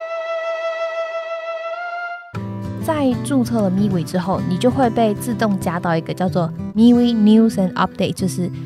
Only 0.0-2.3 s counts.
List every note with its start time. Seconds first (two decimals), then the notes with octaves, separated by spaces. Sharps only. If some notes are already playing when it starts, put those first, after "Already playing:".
Already playing: E5
1.72 F5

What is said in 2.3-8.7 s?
在注册了 MeWe 之后，你就会被自动加到一个叫做 MeWe News and Update，就是